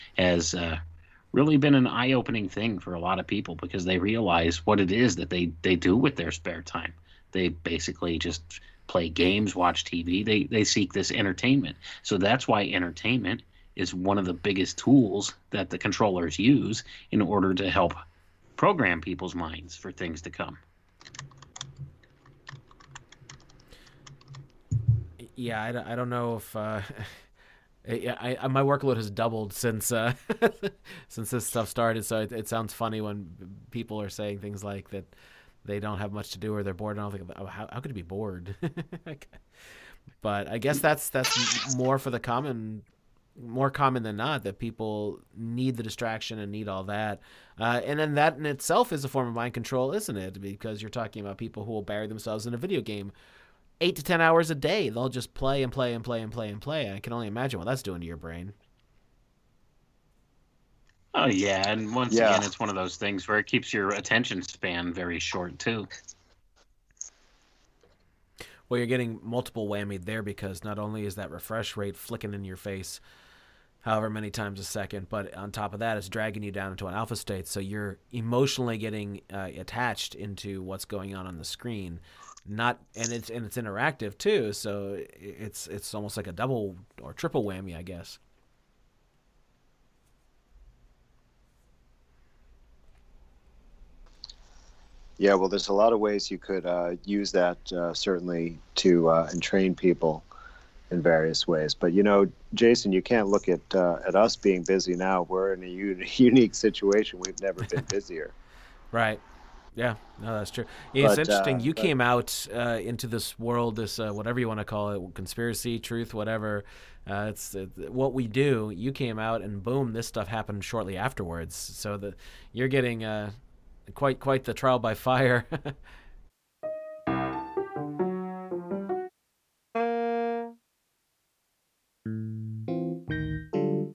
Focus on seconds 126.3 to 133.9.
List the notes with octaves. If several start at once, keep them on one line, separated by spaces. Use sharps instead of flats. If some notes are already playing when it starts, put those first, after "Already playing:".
D#5
C2
A5
G4
D3
F#3
F3
G3
F#4
A#3
A2
E3 C4 F4
A1 D2 D#3 G6 A#6
D3 F#3 G3 F4 A4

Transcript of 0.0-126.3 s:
has uh, really been an eye opening thing for a lot of people because they realize what it is that they, they do with their spare time. They basically just play games, watch TV. They they seek this entertainment. So that's why entertainment is one of the biggest tools that the controllers use in order to help program people's minds for things to come. Yeah, I, I don't know if uh, I, I, my workload has doubled since uh, since this stuff started. So it, it sounds funny when people are saying things like that they don't have much to do or they're bored and I think, oh, how, how could it be bored? but I guess that's that's more for the common more common than not that people need the distraction and need all that. Uh, and then that in itself is a form of mind control, isn't it? Because you're talking about people who will bury themselves in a video game eight to 10 hours a day. They'll just play and play and play and play and play. I can only imagine what that's doing to your brain. Oh yeah, and once yeah. again, it's one of those things where it keeps your attention span very short too. Well, you're getting multiple whammy there because not only is that refresh rate flicking in your face however many times a second, but on top of that, it's dragging you down into an alpha state. So you're emotionally getting uh, attached into what's going on on the screen. Not and it's and it's interactive too. So it's it's almost like a double or triple whammy, I guess. Yeah, well, there's a lot of ways you could uh, use that uh, certainly to uh, entrain people in various ways. But you know, Jason, you can't look at uh, at us being busy now. We're in a un- unique situation. We've never been busier. right. Yeah, no, that's true. Yeah, it's interesting. Uh, you but, came out uh, into this world, this whatever you want to call it, conspiracy, truth, whatever. it's what we do. You came out, and boom, this stuff happened shortly afterwards. So the you're getting quite quite the trial by fire.